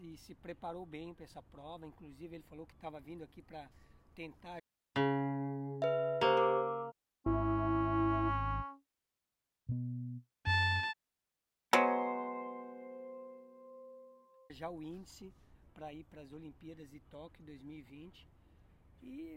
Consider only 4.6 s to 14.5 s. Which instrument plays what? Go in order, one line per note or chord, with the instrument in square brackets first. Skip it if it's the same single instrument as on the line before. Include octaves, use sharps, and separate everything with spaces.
[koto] C#3
[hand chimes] B4 E5
[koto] A#3 [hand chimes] G4 A#4 C5
[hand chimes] A#4 D6
[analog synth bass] G#1 [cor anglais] C#4 [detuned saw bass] E4
[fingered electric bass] B2 B3
[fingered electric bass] F#2 [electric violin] A5
[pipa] F#3 G#3 [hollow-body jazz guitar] B3 [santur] C5